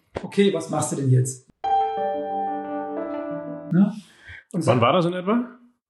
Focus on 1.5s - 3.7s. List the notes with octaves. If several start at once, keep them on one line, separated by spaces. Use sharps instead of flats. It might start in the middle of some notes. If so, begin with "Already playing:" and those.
A4 G5
A4
G3 D5
D4
G3
D4
D4
A4
D4 E4
D4
E3
B3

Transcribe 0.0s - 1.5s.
okay, was machst du denn jetzt?